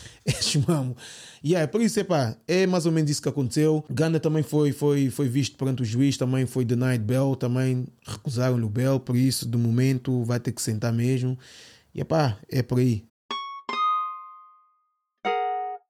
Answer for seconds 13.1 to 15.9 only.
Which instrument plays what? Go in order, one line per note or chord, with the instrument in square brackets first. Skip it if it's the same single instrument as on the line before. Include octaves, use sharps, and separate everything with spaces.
[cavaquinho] C#6
C6 D#6
[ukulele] G#4 A#4 F#5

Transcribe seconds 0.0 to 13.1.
esses mamo. E yeah, por isso, epá, é mais ou menos isso que aconteceu. Gana também foi, foi, foi visto perante o juiz, também foi denied bail, também recusaram-lhe o bail, por isso, de momento, vai ter que sentar mesmo. E epá, é por aí.